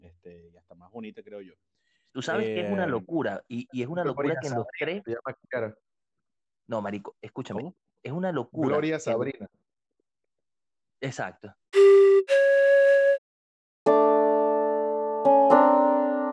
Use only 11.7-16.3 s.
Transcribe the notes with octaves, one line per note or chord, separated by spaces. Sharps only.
G4
C#5
A3 D4 D6
C#4
C4 D4 A#4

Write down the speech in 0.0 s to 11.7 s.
Este, y hasta más bonita, creo yo. Tú sabes que es una Eh, locura, y, y es una locura que en los tres. No, marico, escúchame, ¿Cómo? es una locura. Gloria Sabrina. Exacto,